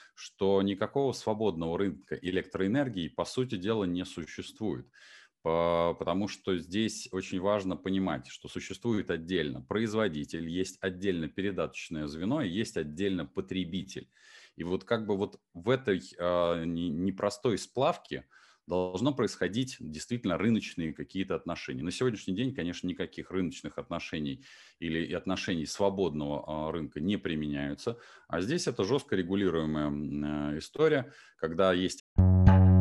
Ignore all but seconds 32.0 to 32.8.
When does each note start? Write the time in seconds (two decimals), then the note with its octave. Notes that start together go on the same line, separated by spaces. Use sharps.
32.18 F#2
32.46 F#2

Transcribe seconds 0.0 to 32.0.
что никакого свободного рынка электроэнергии, по сути дела, не существует потому что здесь очень важно понимать, что существует отдельно производитель, есть отдельно передаточное звено и есть отдельно потребитель. И вот как бы вот в этой э, непростой сплавке должно происходить действительно рыночные какие-то отношения. На сегодняшний день, конечно, никаких рыночных отношений или отношений свободного а, рынка не применяются, а здесь это жестко регулируемая история, когда есть